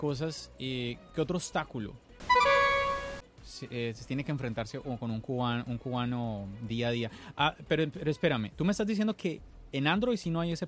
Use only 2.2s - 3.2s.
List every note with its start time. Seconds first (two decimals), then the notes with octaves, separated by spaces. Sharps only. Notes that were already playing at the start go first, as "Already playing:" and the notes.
2.30 B5
2.35 B4
2.40 D6
2.45 C#5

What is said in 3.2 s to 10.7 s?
se, eh, tiene que enfrentarse con un cubano, un cubano día a día? Ah, pero, pero espérame, tú me estás diciendo que en Android sí no hay ese